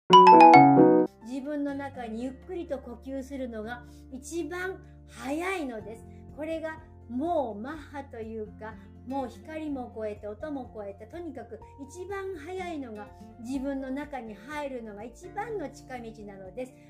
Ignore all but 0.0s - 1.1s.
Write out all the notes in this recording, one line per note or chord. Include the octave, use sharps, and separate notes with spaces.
F#3 B5
A5
B3 E4
G#5
C#3 F#5
F#3 B3 D#4